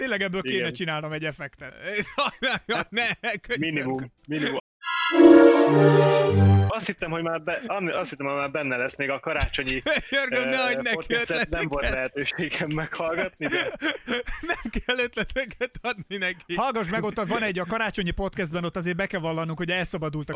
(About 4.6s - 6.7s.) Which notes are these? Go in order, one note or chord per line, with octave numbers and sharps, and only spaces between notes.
B5 C6 E6 F6 G#6
D4 E4 F4 A#4 C#5
D3 G4 G#4 A#4 D5
G2 G5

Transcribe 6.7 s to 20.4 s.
Azt hittem, hogy már, be, azt hittem, hogy már benne lesz még a karácsonyi Jörgöm, ne eh, hagyd neki podcastet, nem volt lehetőségem meghallgatni, de Nem kell ötleteket adni neki. Hallgass meg, ott van egy a karácsonyi podcastben, ott azért be kell vallanunk, hogy elszabadultak